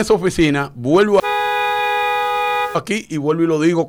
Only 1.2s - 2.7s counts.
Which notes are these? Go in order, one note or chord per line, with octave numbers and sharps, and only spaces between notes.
G#4 B4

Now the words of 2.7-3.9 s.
aquí y vuelvo y lo digo